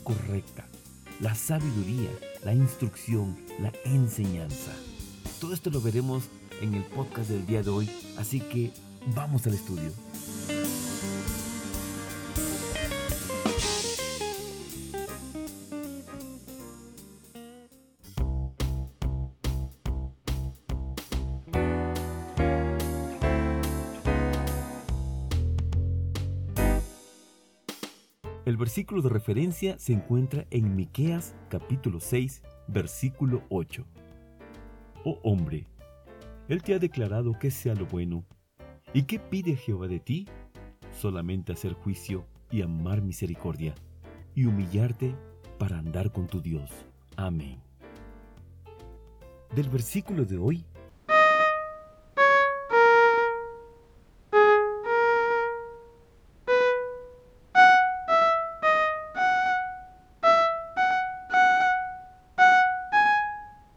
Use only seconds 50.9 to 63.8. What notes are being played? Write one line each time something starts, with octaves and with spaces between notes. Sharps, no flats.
D#5
C#5
A#4
G#4
A#4
B4
F#5
E5
D#5
F#5
E5
F#5
F#5
F#5
G#5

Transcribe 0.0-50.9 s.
correcta, la sabiduría, la instrucción, la enseñanza. Todo esto lo veremos en el podcast del día de hoy, así que vamos al estudio. El versículo de referencia se encuentra en Miqueas capítulo 6, versículo 8. Oh hombre, él te ha declarado que sea lo bueno. ¿Y qué pide Jehová de ti? Solamente hacer juicio y amar misericordia, y humillarte para andar con tu Dios. Amén. Del versículo de hoy